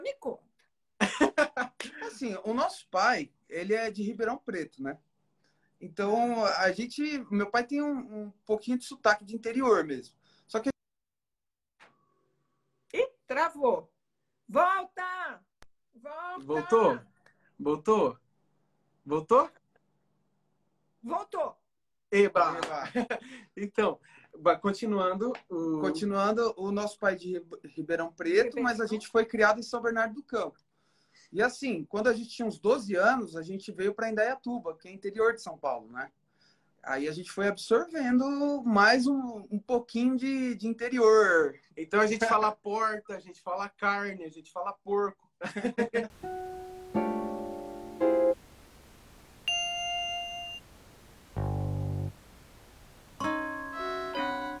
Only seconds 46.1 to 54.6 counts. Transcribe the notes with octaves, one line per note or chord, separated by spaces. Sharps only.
F#4
A3 D4 F4 G4 C#5 D5
E4 F4 G4 G#4 C5
F5 F7
G1
C#4 D#4 C6 C#6 E6 G#6
F#4 E5
C4 D4 C#5 F#5 B5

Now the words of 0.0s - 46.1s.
Me conta. assim, o nosso pai, ele é de Ribeirão Preto, né? Então, a gente... Meu pai tem um, um pouquinho de sotaque de interior mesmo. Só que Travou. Volta! Volta! Voltou? Voltou? Voltou? Voltou. Eba! Eba. então, continuando. O... Continuando, o nosso pai de Ribeirão Preto, mas a gente foi criado em São Bernardo do Campo. E assim, quando a gente tinha uns 12 anos, a gente veio para Indaiatuba, que é interior de São Paulo, né? Aí a gente foi absorvendo mais um, um pouquinho de, de interior. Então a gente fala porta, a gente fala carne, a gente fala porco.